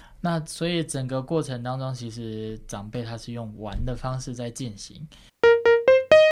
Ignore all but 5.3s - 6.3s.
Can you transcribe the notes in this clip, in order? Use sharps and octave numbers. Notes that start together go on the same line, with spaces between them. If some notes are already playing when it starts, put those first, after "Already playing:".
A#4
A#4
C5
D#5